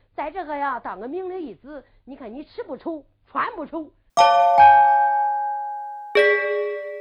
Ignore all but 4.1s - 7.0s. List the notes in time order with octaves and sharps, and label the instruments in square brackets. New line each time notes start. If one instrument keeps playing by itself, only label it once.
[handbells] C#5 A5 D6 [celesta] F5
[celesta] G#5 G6
[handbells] G#4 D5 B6